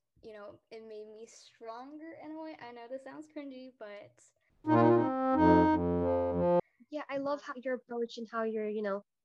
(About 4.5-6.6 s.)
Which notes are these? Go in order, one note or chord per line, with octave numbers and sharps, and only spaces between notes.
A#2 D#4
F4
D#4
F4
C4 D#4
F2 D#4
F2
F3
F3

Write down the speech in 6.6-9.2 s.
Yeah, I love how your approach and how you're, you know,